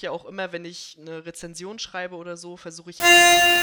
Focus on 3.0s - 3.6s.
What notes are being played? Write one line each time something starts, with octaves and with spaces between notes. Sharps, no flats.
F4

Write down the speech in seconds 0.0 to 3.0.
ja auch immer, wenn ich eine Rezension schreibe oder so, versuche ich